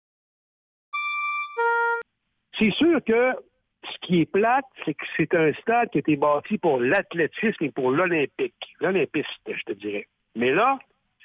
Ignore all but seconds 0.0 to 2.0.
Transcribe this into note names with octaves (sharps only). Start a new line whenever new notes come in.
D6
A#4